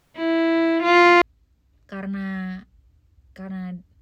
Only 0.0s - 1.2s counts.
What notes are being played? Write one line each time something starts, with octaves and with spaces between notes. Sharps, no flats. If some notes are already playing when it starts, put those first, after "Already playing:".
E4
F4